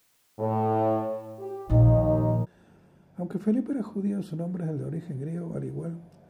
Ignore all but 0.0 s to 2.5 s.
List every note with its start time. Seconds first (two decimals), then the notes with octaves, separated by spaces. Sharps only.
0.39 A2
1.39 G4
1.70 A#1 D#2 A#2 D#4